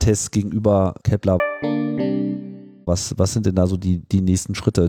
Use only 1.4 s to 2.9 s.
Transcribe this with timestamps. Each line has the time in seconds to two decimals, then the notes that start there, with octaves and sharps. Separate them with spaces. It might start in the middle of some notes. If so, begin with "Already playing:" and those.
Already playing: D5
1.62 D3 A#3 D4
1.98 C3 G3 D4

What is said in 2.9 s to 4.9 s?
Was, was sind denn da so die, die nächsten Schritte,